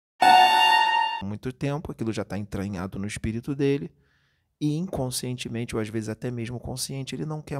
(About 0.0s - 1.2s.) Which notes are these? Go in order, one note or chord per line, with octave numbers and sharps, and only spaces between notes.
F#5 A5 A#5